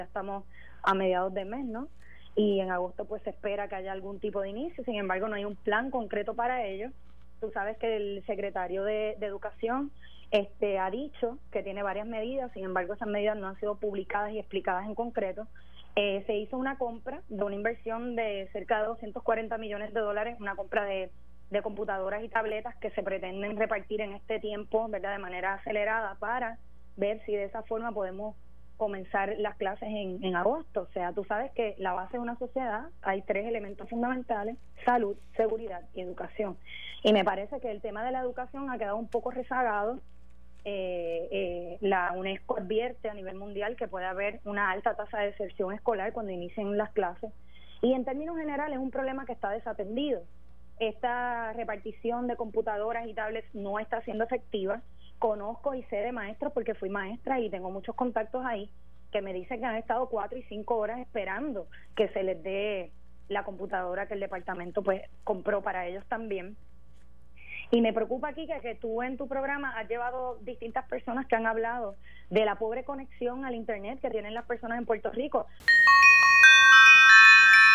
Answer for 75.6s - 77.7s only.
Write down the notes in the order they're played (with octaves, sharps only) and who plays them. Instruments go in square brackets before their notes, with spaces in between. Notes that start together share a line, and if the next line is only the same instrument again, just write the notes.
[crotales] A#6
C#6
D#7
C#6
G6
E6
D#7
A6
A6
D7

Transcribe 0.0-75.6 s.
estamos a mediados de mes, ¿no? Y en agosto pues se espera que haya algún tipo de inicio. Sin embargo, no hay un plan concreto para ello. Tú sabes que el secretario de, Educación este, ha dicho que tiene varias medidas, sin embargo esas medidas no han sido publicadas y explicadas en concreto. Eh, se hizo una compra de una inversión de cerca de 240 millones de dólares, una compra de de computadoras y tabletas que se pretenden repartir en este tiempo, ¿verdad? De manera acelerada para ver si de esa forma podemos comenzar las clases en, en agosto. O sea, tú sabes que la base de una sociedad hay tres elementos fundamentales, salud, seguridad y educación. Y me parece que el tema de la educación ha quedado un poco rezagado. Eh, eh, la UNESCO advierte a nivel mundial que puede haber una alta tasa de deserción escolar cuando inicien las clases. Y en términos generales es un problema que está desatendido esta repartición de computadoras y tablets no está siendo efectiva. Conozco y sé de maestros porque fui maestra y tengo muchos contactos ahí que me dicen que han estado cuatro y cinco horas esperando que se les dé la computadora que el departamento pues compró para ellos también y me preocupa aquí que, tú en tu programa has llevado distintas personas que han hablado de la pobre conexión al Internet que tienen las personas en Puerto Rico,